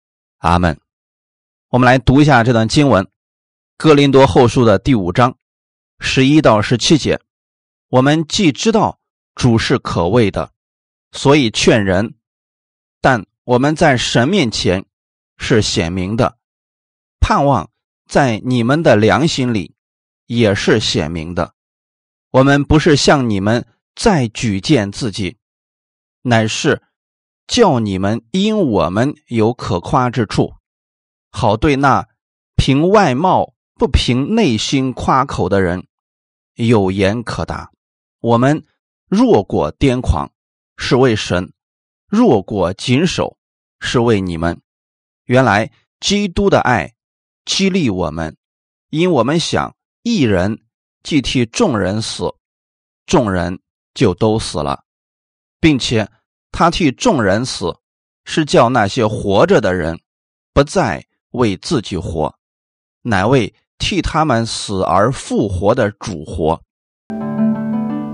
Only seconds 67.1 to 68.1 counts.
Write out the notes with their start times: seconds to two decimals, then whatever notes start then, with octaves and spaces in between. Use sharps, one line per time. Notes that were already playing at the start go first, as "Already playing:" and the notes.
Already playing: A2 A3 D4 G4
67.20 D3
67.38 A3
67.55 A3
67.73 B3
67.89 D4